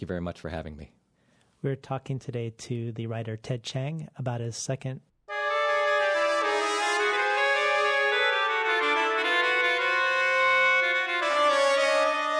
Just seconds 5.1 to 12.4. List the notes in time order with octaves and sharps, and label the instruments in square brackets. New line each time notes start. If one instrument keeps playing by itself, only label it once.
[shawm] G#4 [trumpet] D5
[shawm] A4
G#4
G#4
G4
E4
E4
[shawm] D#4 [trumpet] G#4
[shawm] E4
F4
[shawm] F#4 [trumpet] G#4
[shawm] B4
C5
C#5
D5
C#5
[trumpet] A4 [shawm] B4
[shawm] G4
F#4
F#4
F4
D4
E4
F#4
[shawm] F4 [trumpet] B4
[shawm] F#4
F4
[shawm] F#4 [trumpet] C5
[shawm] F4
F#4
F4
[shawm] E4 [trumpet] D5
[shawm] C#4
D4
[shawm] C#4 [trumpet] C#5
[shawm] C#4
[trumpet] D#5
[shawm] D4
[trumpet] D#5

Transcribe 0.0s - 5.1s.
you very much for having me. We're talking today to the writer Ted Chiang about his second